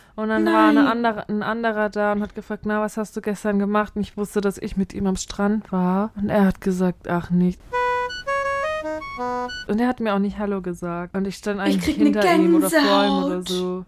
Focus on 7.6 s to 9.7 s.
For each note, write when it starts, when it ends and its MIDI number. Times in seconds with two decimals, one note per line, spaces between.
7.73 8.06 71
8.09 8.20 90
8.27 8.43 73
8.44 8.63 73
8.63 8.80 75
8.83 8.98 63
9.01 9.17 85
9.18 9.45 59
9.48 9.62 90